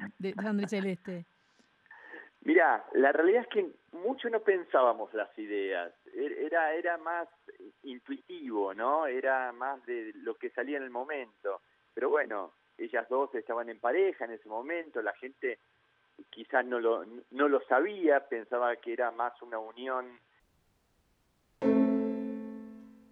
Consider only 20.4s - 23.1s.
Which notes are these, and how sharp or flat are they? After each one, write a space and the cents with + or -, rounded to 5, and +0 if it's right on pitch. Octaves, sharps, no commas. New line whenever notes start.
A3 +0 C4 +30 B4 +45